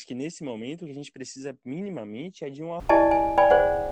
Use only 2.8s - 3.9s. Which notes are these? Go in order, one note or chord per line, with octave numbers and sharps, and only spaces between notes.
E4 G4 D5 D#5 G#5 A5
G#5
D5 G5 G#5 B5
G#4 C5 D5 F#5